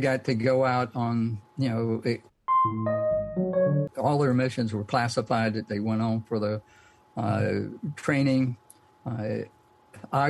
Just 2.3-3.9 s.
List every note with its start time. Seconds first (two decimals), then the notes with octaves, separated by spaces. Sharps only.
2.48 C6
2.65 A2
2.86 D#5
3.11 G#1
3.37 F#3
3.53 C#5
3.66 D3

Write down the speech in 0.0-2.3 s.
got to go out on, you know, it,